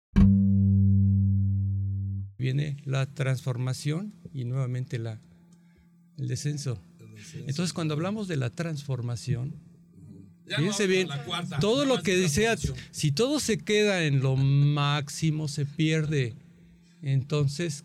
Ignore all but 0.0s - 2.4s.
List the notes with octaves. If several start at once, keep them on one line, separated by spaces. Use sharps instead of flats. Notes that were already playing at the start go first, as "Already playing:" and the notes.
G2 G3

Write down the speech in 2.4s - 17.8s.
viene la transformación y nuevamente la, el descenso. Entonces, cuando hablamos de la transformación, Ya fíjense bien, cuarta, todo lo que desea, transformación. si todo se queda en lo máximo, se pierde. Entonces,